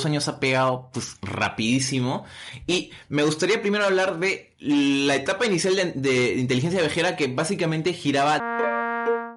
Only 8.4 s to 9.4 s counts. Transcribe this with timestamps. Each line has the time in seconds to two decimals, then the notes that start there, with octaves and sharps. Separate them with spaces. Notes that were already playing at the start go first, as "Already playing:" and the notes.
Already playing: A#3
8.59 B4
8.63 D5
9.06 A#4